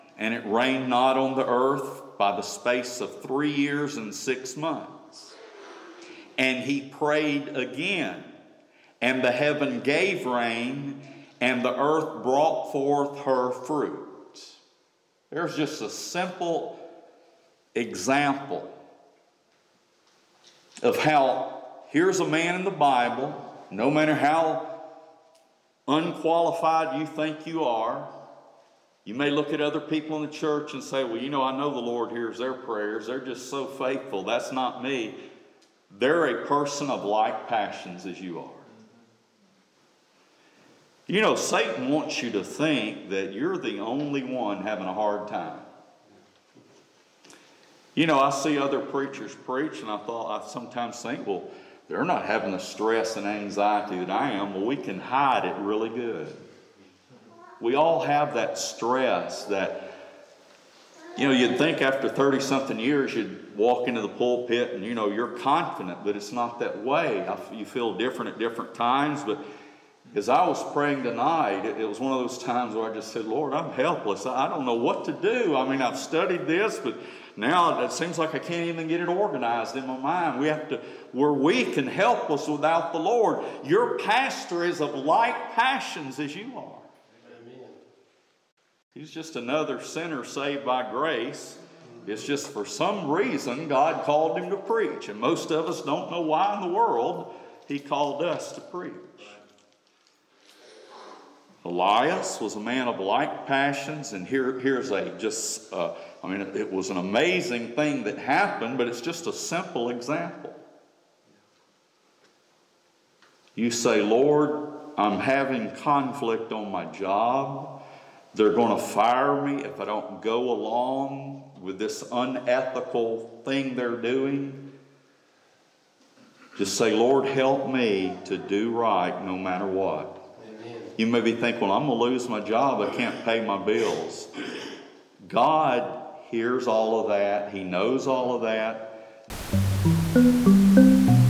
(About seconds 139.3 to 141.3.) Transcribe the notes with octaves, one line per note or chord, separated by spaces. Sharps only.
G2
E3
B3
G3
C4
B2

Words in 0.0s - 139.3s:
And it rained not on the earth by the space of three years and six months. And he prayed again, and the heaven gave rain, and the earth brought forth her fruit. There's just a simple example of how here's a man in the Bible, no matter how unqualified you think you are. You may look at other people in the church and say, Well, you know, I know the Lord hears their prayers. They're just so faithful. That's not me. They're a person of like passions as you are. You know, Satan wants you to think that you're the only one having a hard time. You know, I see other preachers preach, and I thought, I sometimes think, well, they're not having the stress and anxiety that I am. Well, we can hide it really good. We all have that stress that, you know, you'd think after 30 something years you'd walk into the pulpit and, you know, you're confident, but it's not that way. You feel different at different times, but as I was praying tonight, it was one of those times where I just said, Lord, I'm helpless. I don't know what to do. I mean, I've studied this, but now it seems like I can't even get it organized in my mind. We have to, we're weak help helpless without the Lord. Your pastor is of like passions as you are. Amen. He's just another sinner saved by grace. It's just for some reason God called him to preach, and most of us don't know why in the world He called us to preach. Elias was a man of like passions, and here, here's a just, uh, I mean, it was an amazing thing that happened, but it's just a simple example. You say, Lord, I'm having conflict on my job. They're going to fire me if I don't go along with this unethical thing they're doing. Just say, Lord, help me to do right no matter what. You may be thinking, well, I'm going to lose my job. I can't pay my bills. God hears all of that, He knows all of that.